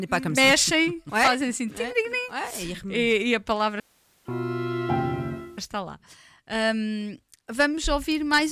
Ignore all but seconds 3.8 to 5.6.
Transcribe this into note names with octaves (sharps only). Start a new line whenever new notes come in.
B2 F4 E5
F#1 D#2 G5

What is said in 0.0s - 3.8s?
n'est pas comme ça. Mexem, fazem assim. et ils remettent- e, e a palavra